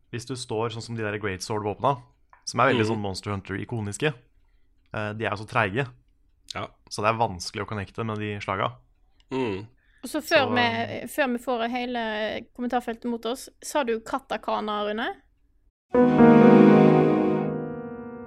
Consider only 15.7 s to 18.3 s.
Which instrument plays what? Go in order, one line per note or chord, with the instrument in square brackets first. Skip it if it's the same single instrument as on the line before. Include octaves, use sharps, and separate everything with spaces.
[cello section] D#3 G#3 C4 D#4 F#4 [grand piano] B3
[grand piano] A#3
B3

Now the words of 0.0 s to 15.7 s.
hvis du står sånn som de der Great Sword-våpna, som er veldig mm. sånn Monster Hunter-ikoniske, uh, de er jo så treige. Ja. Så det er vanskelig å connecte med de slaga. Mm. Og så før, Så- vi, før vi får hele kommentarfeltet mot oss, sa du katakana, Rune?